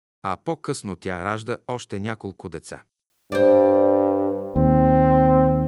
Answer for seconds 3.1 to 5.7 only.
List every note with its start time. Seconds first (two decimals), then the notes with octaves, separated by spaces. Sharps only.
3.32 G2 C5 D5
4.56 D#2 C4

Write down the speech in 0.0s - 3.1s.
А по-късно тя ражда още няколко деца.